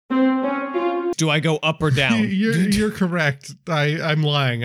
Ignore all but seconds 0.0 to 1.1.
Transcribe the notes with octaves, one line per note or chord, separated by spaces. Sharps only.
C4
C#4
F4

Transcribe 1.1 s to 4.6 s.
Do I go up or down? You're, you're correct. I, I'm lying.